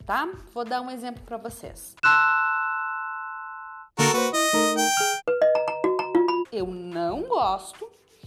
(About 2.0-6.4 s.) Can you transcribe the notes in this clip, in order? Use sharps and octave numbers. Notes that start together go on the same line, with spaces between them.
A5 C6 E6 F#6 E7
D3 A#3 F#4 A4 A#4
A#3 F#4 B4 C5
E4 D#5
A3 D#4 A#4
G5
G#4 F6
B4
D#5
A#5
A#5
F#4
A#5
F4
B5